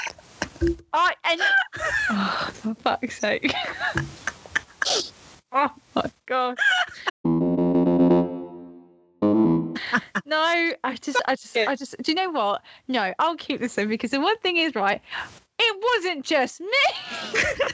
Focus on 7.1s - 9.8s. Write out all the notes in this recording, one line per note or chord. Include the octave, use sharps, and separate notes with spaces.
E2
F2
F2
F2
F2
F2
F2
G#2
A2
E2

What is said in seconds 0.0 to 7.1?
I and oh, for fuck's sake. oh my god.